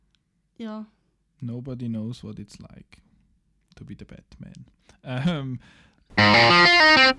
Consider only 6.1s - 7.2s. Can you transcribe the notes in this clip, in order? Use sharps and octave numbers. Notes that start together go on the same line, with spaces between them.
G#2
A#2
F3
F4
D#4
C4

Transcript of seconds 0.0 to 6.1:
Ja. Nobody knows what it's like to be the Batman. Ähm,